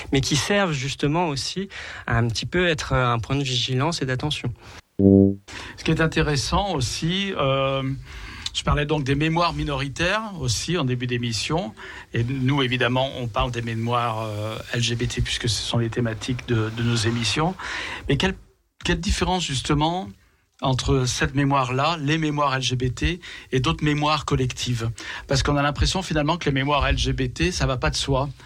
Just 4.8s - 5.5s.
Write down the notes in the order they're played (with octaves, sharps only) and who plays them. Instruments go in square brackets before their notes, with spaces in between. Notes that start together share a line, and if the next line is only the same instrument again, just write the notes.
[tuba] G2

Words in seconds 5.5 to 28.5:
Ce qui est intéressant aussi, euh, je parlais donc des mémoires minoritaires aussi en début d'émission. Et nous, évidemment, on parle des mémoires euh, LGBT puisque ce sont les thématiques de, de nos émissions. Mais quelle, quelle différence justement entre cette mémoire-là, les mémoires LGBT et d'autres mémoires collectives Parce qu'on a l'impression finalement que les mémoires LGBT, ça va pas de soi,